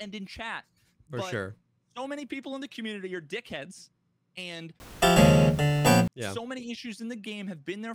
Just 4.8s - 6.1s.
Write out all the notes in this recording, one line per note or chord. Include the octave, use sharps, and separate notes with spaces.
F3 E4 F4 G4
D#2 C#3 F3 G#3 C#4
D3
A#1 F3 B3 B4 C#5 G5